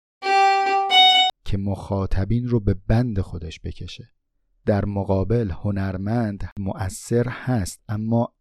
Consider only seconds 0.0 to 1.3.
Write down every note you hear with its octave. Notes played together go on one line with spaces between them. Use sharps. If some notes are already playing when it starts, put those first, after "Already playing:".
G4
F#5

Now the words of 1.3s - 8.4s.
که مخاطبین رو به بند خودش بکشه. در مقابل هنرمند مؤثر هست اما